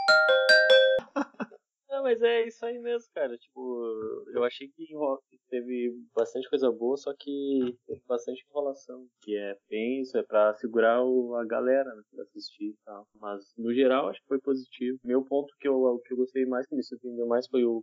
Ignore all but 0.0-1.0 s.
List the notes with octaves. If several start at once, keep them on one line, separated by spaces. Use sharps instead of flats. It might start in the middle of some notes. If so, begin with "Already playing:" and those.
Already playing: G5
D#5 F6
C5
D#5 G6
C5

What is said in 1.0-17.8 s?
Não, mas é isso aí mesmo, cara. Tipo, eu achei que teve bastante coisa boa, só que teve bastante enrolação. Que é penso, é pra segurar o- a galera né, pra assistir e tal. Mas, no geral, acho que foi positivo. Meu ponto que eu, o que eu gostei mais, que me surpreendeu mais, foi o,